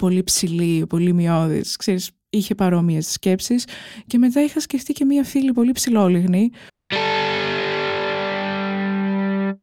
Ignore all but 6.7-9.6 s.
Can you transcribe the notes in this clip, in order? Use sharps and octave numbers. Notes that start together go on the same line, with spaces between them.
G3 A4